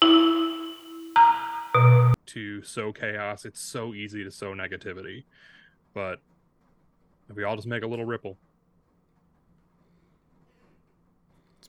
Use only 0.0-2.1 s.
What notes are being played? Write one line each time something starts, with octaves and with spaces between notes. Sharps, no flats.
E4
A#5
B2